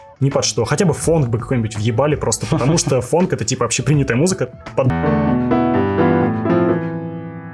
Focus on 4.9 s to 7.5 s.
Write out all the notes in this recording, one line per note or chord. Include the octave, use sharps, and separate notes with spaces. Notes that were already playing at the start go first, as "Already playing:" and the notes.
Already playing: E2
D3 A3
B2
B3 E4
G2
E3 B3 F4
A2
F3 C4 E4
E3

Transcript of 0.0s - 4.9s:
ни под что. Хотя бы фонк бы какой-нибудь въебали просто, потому что фонк это типа общепринятая музыка под